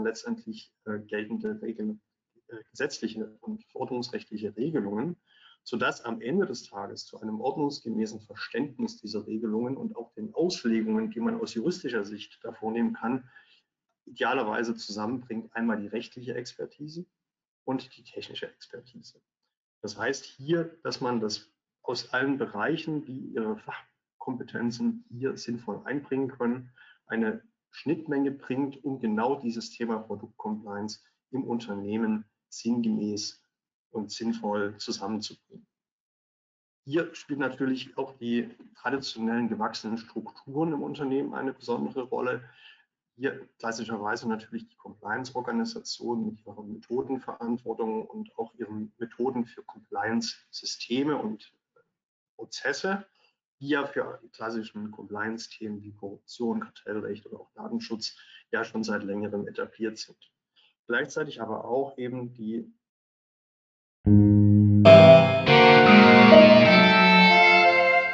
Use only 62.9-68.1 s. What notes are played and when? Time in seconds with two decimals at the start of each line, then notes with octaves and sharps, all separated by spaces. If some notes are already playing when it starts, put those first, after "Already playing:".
64.07 G#2
64.85 C3 E3
65.47 D3 A#3 F#4 C5
65.86 A#2 G#3 D#6
66.31 D#4 D#5 F#7
66.65 F#3 A4 E5 G5
67.29 F4 F5
67.65 C5